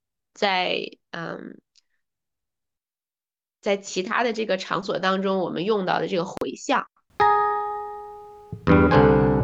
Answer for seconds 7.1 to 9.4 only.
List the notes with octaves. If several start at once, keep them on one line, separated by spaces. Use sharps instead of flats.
G#4 A#5
E2 G2 G3
C2 D3 D4 C5 G#5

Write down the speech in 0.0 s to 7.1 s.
在嗯，在其他的这个场所当中，我们用到的这个回向